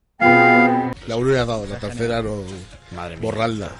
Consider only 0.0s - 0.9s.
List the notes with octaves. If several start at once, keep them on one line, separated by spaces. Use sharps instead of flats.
B2 B3 C4 F4 G#4 F5 G5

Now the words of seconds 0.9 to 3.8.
La una ya ha dado, la tercera no. Madre mía. Borrarla.